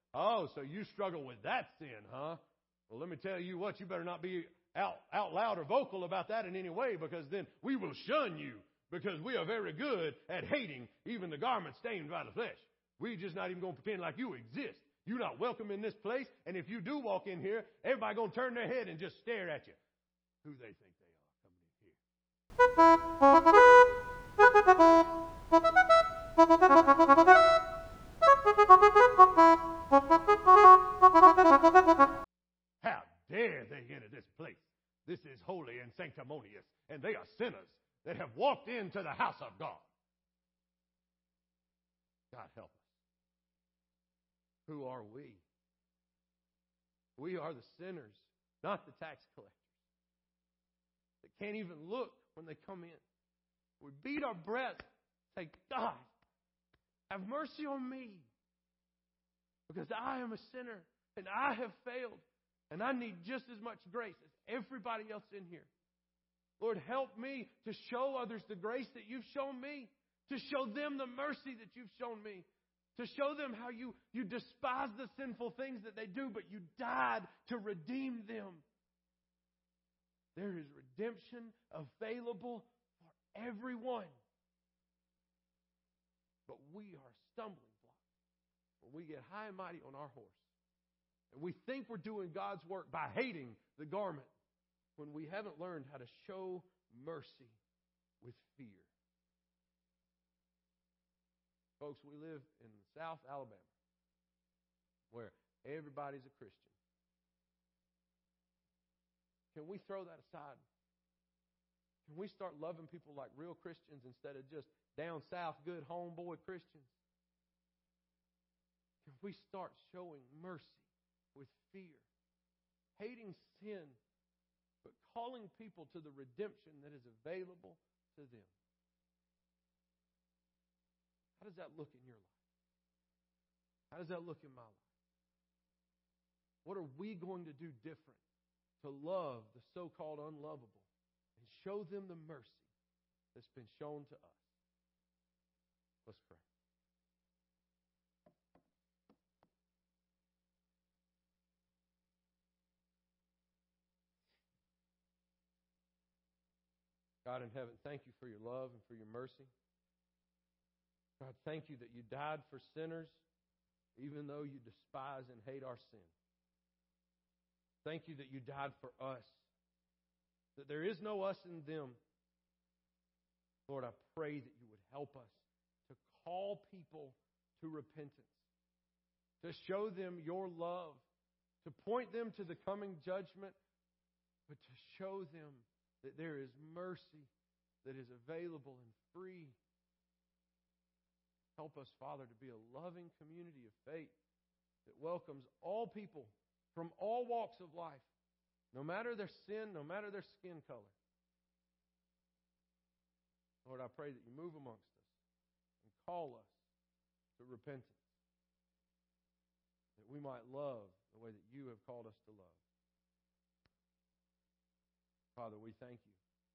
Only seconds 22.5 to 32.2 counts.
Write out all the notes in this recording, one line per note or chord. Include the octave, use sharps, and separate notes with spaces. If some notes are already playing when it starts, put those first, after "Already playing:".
B4
E4
C#4
E4
E4
G#4
B4
G#4
B4
G#4
F#4
E4
E4
E5
F#5
E5
E4
E4
F#4
C#4
E4
C#4
E4
C#4
E4
F#4
F#5
E5
E5
C#5
G#4
G#4
F#4
G#4
G#4
B4
F#4
E4
C#4
E4
G#4
F#4
G#4
F#4
F#4
E4
F#4
E4
F#4
E4
C#4
E4
F#4
E4
C#4